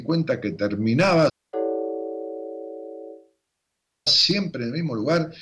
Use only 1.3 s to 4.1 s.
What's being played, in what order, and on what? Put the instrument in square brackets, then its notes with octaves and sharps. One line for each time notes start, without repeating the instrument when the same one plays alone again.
[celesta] E4 G4 A4 C#5 D5 F#5